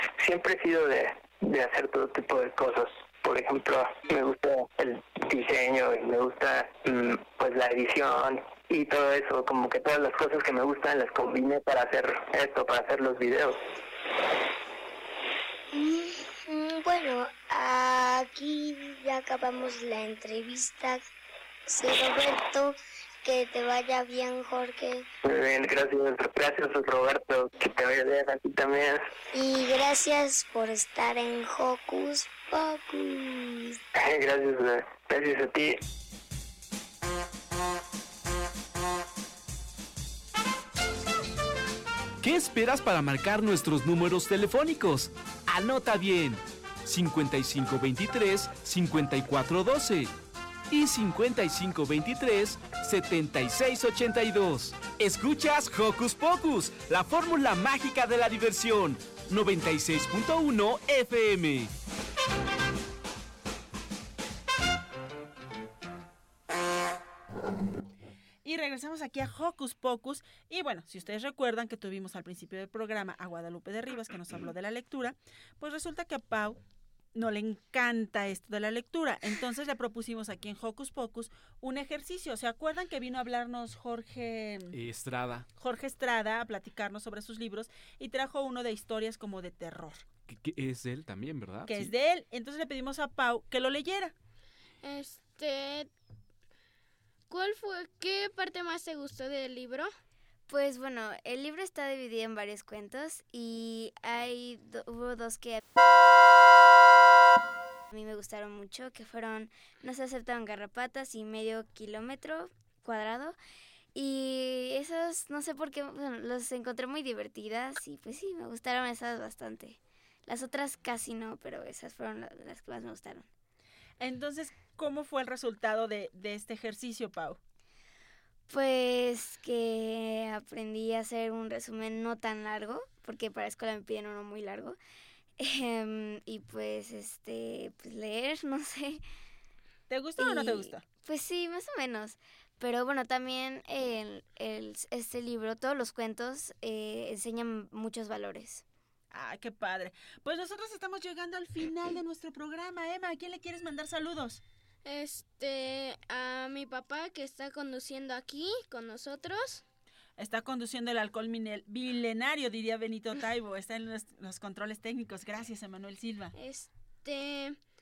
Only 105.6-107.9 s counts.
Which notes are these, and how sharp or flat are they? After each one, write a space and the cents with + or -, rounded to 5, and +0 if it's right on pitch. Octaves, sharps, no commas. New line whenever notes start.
C5 +0 F5 +0 B5 -10